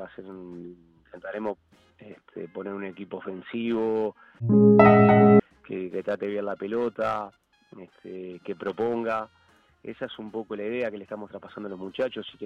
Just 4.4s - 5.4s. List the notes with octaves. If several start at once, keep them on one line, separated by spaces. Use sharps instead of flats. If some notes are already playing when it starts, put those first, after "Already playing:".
Already playing: A#2
G#3 C#4 G#4
E5
A#2 D#5 F#5
D#5 F#5
G#3 C#4 G#4